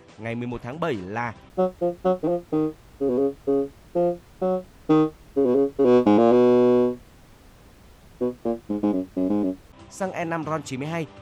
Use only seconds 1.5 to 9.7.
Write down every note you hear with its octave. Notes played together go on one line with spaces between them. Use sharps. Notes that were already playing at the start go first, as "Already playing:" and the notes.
F#3
F3
F#3
D#3
F3
D#3
C#3
B2
C#3
C#3
F3
F#3
D#3
C#3
B2
C#3
C#3
B2
G#2
A#2
B2
B2
A#2
G#2
G#2
F#2
F#2
G#2
F#2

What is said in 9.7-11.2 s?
xăng E5 RON 92